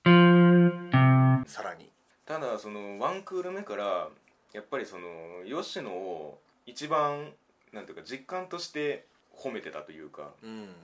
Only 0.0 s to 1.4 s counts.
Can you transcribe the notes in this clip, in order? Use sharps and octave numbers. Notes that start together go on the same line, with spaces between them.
F3
C3